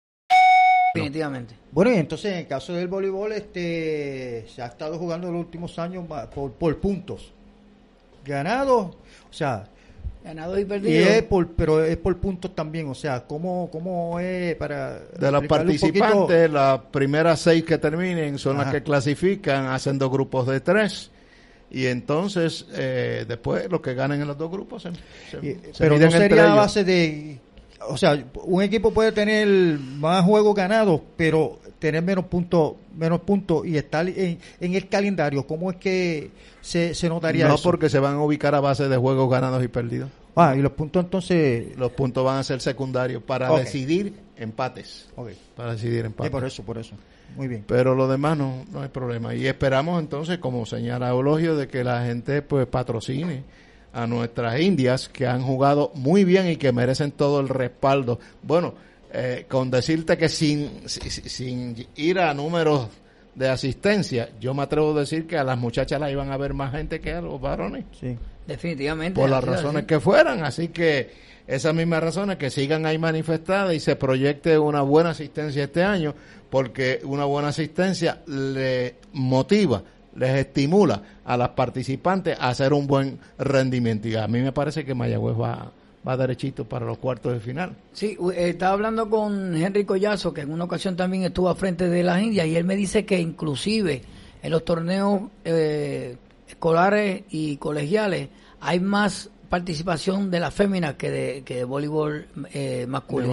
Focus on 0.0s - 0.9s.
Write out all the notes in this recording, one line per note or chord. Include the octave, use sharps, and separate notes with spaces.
F#5